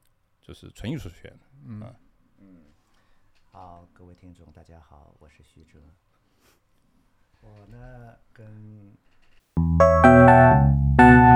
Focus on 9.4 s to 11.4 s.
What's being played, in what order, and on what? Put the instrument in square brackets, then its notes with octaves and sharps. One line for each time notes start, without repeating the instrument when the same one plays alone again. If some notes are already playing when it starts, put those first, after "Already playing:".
[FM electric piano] E2
C#5 E5
B2 E5 G5
F#5 A5
C#2
B2 F#5 A5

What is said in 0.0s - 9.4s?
就是纯艺术学院。嗯嗯。好，各位听众，大家好，我是徐哲。我呢，跟